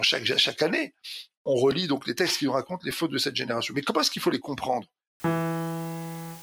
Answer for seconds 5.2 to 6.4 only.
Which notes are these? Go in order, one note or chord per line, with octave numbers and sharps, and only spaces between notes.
E3